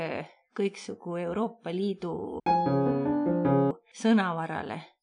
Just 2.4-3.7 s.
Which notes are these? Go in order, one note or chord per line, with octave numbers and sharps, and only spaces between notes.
F3 G#5
C#3
B3
D4
F3
C#3